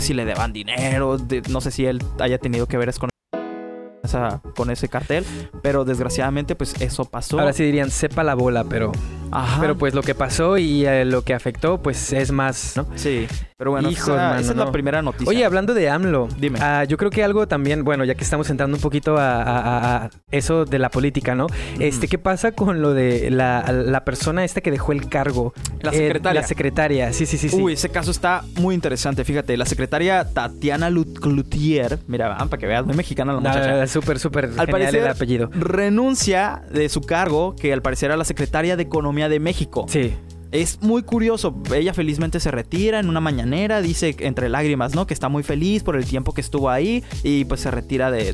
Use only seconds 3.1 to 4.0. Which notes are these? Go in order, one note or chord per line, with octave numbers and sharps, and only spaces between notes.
G#3 B3 E4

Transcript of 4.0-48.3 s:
esa con ese cartel, pero desgraciadamente pues eso pasó. Ahora sí dirían, sepa la bola, pero, Ajá. pero pues lo que pasó y eh, lo que afectó, pues es más, ¿no? sí, pero bueno, esa, es la no. primera noticia. Oye, hablando de AMLO, Dime. ah, yo creo que algo también, bueno, ya que estamos entrando un poquito a, a- a- a eso de la política, ¿no? Este, ¿qué pasa con lo de la, la persona esta que dejó el cargo? La Eh, secretaria. la secretaria, sí, sí, sí, sí. Uy, ese caso está muy interesante. Fíjate, la secretaria Tatiana Cloutier, mira, ah, para que veas, muy mexicana la No, muchacha. súper, súper Al genial parecer, el apellido. renuncia de su cargo, que al parecer era la secretaria de Economía de México. Sí. Es muy curioso. Ella felizmente se retira en una mañanera, dice entre lágrimas, ¿no? Que está muy feliz por el tiempo que estuvo ahí y pues se retira de-